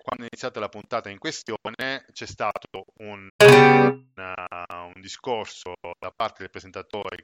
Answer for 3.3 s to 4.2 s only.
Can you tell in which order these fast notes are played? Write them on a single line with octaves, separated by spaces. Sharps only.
G#3 C#3 B3 G3